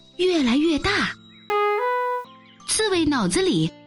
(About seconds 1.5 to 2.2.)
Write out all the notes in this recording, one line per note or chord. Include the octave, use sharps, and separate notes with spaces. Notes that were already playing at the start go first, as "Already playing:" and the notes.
Already playing: G#4
B4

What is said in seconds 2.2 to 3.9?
刺猬脑子里